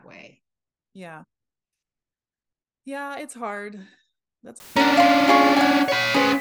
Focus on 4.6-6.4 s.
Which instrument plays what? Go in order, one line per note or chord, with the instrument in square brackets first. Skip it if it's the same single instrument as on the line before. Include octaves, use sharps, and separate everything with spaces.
[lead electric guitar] C#4 D4 [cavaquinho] A#4 F#5
[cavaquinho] F5 C6
F4 G#4 C#6
F#5 G#5
[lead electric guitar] C#5 B5
[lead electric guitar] C#4 B4 [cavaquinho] G#4 C5